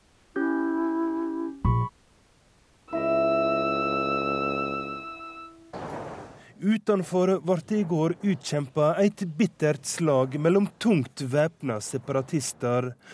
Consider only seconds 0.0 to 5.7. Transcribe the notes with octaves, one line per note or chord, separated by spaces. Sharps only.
C#4 E4 G4 G6
A#1 B5 C#6
C#2 E4 D#5 D6 E6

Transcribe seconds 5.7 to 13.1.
Utenfor ble det i går utkjempa et bittert slag mellom tungt væpna separatister